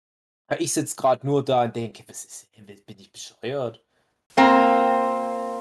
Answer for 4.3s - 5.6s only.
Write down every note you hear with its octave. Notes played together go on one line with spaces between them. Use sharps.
A#3 C4 F4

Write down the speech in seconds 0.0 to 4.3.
Ich sitze gerade nur da und denke, was ist, bin ich bescheuert?